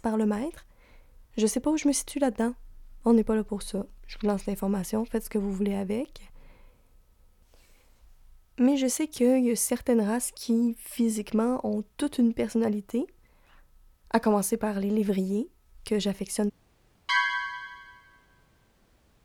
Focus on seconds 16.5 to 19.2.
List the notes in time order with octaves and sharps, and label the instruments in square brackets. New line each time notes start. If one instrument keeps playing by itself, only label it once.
[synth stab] B5 C#6 G6 G#6 C7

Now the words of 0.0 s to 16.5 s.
par le maître. Je sais pas où je me situe là-dedans. On n'est pas là pour ça. Je vous lance l'information, faites ce que vous voulez avec. Mais je sais qu'il y a certaines races qui, physiquement, ont toute une personnalité, à commencer par les lévriers, que j'affectionne